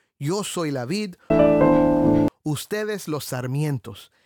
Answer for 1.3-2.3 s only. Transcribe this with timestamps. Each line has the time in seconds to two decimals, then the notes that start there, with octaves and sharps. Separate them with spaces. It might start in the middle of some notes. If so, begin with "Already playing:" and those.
Already playing: E3 A3 D4 E5
1.39 D5
1.61 E3 B3 D4 C5
2.02 A2 E3 A3 D4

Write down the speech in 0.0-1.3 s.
Yo soy la vid,